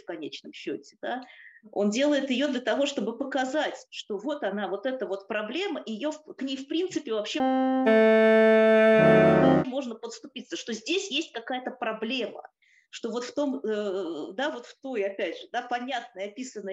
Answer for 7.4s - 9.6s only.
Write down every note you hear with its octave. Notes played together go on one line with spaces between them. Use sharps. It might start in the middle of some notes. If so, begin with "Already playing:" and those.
Already playing: C4
A3
F2 D#3 F#3
C4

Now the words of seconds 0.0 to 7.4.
конечном счете, да, он делает ее для того, чтобы показать, что вот она, вот эта вот проблема, ее, к ней в принципе вообще